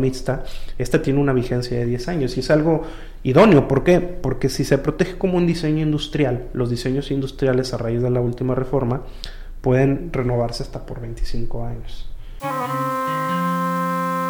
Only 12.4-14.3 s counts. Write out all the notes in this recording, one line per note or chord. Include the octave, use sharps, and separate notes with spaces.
D3 C#4
C4
B3
C#3 C4
D#3
F3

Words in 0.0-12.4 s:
mixta, esta tiene una vigencia de 10 años y es algo idóneo. ¿Por qué? Porque si se protege como un diseño industrial, los diseños industriales a raíz de la última reforma pueden renovarse hasta por 25 años.